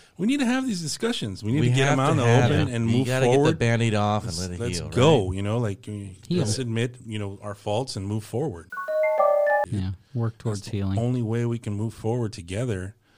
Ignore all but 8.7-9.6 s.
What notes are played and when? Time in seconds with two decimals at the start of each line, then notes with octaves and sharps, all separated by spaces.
8.72 C#6 F#6
8.88 D#5
9.03 A5 C7
9.18 C#5 D5 E5 G5 D6
9.47 G#5 A6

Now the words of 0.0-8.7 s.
we need to have these discussions. We need We to get them out in the open it. and you move gotta forward. get the band-aid off let's and let it let's heal. go. right? You know, like uh, Heal. let's admit you know our faults and move forward.